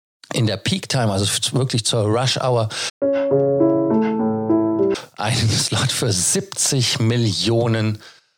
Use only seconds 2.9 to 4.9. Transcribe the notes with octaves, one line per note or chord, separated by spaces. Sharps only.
C#4
C#3
E4
A3
A2
E4
G3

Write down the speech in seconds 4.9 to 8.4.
einen Slot für 70 Millionen